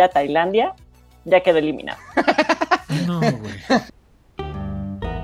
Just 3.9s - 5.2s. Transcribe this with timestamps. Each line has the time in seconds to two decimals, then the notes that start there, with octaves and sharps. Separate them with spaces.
4.39 D2 G4
4.54 G2
5.02 G#1 E2 B3 A#4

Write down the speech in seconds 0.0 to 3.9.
a Tailandia, ya quedó eliminado. No, güey.